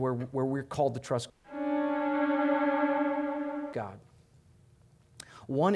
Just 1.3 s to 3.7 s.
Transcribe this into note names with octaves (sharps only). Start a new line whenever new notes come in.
C#4 D4